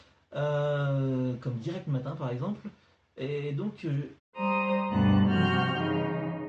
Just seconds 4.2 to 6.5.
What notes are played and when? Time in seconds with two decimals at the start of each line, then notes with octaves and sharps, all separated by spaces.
4.36 G3 C5 A#5 D#6
4.89 D2 G2 B2 D3 A5 F#6
5.26 G2 C3 F3 F#4 F6 G6
5.75 C#3 E3 D#4